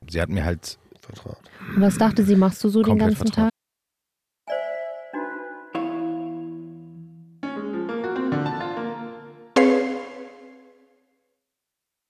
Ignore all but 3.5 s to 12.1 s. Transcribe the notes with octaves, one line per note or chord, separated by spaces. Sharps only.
C5 D5 E5 G#5
D4 D#4 F#4 B4
E2 E4 C#5 F5
C#4
G#3
F3
A#3
F#4
C4
D3
A5
F4
A#3
C4 G#4 B4 C#5 F5 C7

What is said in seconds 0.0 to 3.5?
Sie hat mir halt Vertraut. Was dachte sie, machst du so den ganzen vertraut.